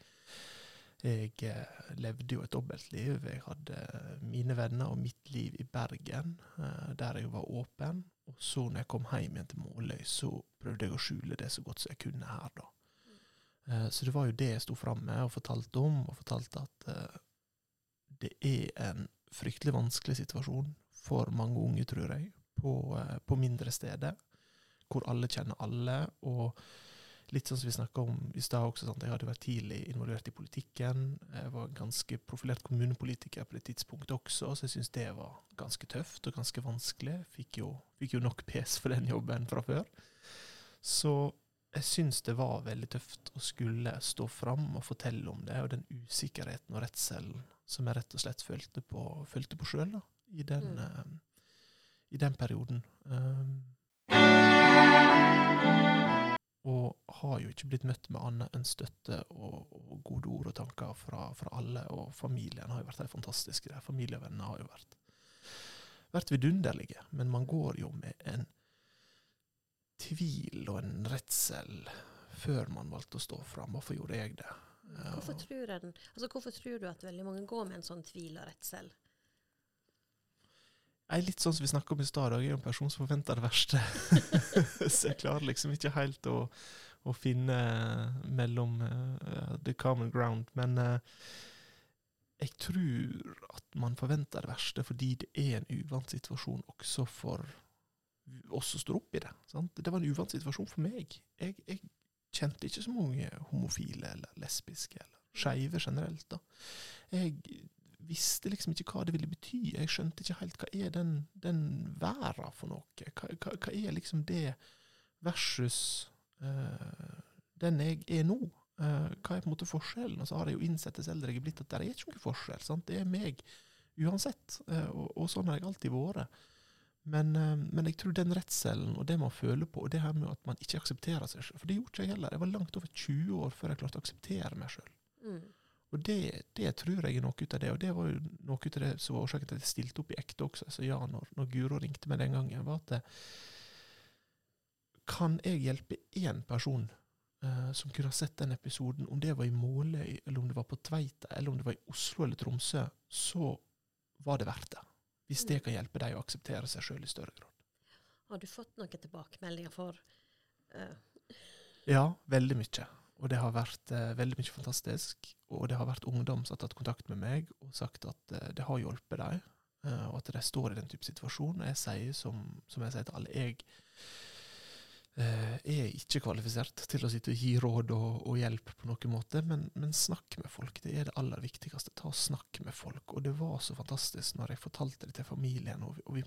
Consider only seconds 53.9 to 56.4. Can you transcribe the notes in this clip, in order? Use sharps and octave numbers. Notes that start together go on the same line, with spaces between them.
A2 F#3 A3 D4 F#4
D3 G3 B3
D3 G3 B3 E4
E3 A3 C4 D4
B2 E4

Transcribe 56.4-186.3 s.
og har jo ikke blitt møtt med annet enn støtte og, og gode ord og tanker fra, fra alle. Og familien har jo vært helt fantastiske. der. Familievennene har jo vært, vært vidunderlige. Men man går jo med en tvil og en redsel før man valgte å stå fram. Hvorfor gjorde jeg det? Hvorfor tror, den, altså, hvorfor tror du at veldig mange går med en sånn tvil og redsel? Er litt sånn som vi snakka om i stad, jeg er en person som forventer det verste. så jeg klarer liksom ikke helt å, å finne mellom uh, the common ground. Men uh, jeg tror at man forventer det verste fordi det er en uvant situasjon også for oss som står opp i det. Sant? Det var en uvant situasjon for meg. Jeg, jeg kjente ikke så mange homofile eller lesbiske eller skeive generelt. da. Jeg visste liksom ikke hva det ville bety. Jeg skjønte ikke helt hva er den, den verden for noe. Hva, hva, hva er liksom det versus uh, den jeg er nå? Uh, hva er på en måte forskjellen? Og så har jeg jo innsett dess eldre jeg er blitt, at det er ikke noen forskjell. sant? Det er meg uansett. uh, og, og sånn har jeg alltid vært. Men, men jeg tror den redselen og det man føler på, og det her med at man ikke aksepterer seg sjøl For det gjorde ikke jeg heller. Jeg var langt over 20 år før jeg klarte å akseptere meg sjøl. Mm. Og det, det tror jeg er noe ut av det. Og det var jo noe ut av det som var årsaken til at jeg stilte opp i ekte også. Så ja, når, når Guro ringte meg den gangen, var at det, Kan jeg hjelpe én person uh, som kunne ha sett den episoden, om det var i Måløy, eller om det var på Tveita, eller om det var i Oslo eller Tromsø, så var det verdt det. Hvis det kan hjelpe deg å akseptere seg sjøl i større grad. Har du fått noen tilbakemeldinger for uh... Ja, veldig mye. Og det har vært eh, veldig mye fantastisk. Og det har vært ungdom som har tatt kontakt med meg og sagt at eh, det har hjulpet dem, eh, og at de står i den type situasjon. Og jeg sier som, som jeg sier til alle, jeg eh, er ikke kvalifisert til å sitte og gi råd og, og hjelp på noen måte, men, men snakk med folk. Det er det aller viktigste. Ta og Snakk med folk. Og det var så fantastisk når jeg fortalte det til familien, og vi, og vi